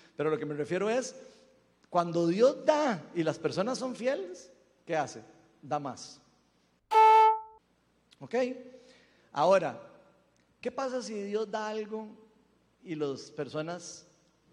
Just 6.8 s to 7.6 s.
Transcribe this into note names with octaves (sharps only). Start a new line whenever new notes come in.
A4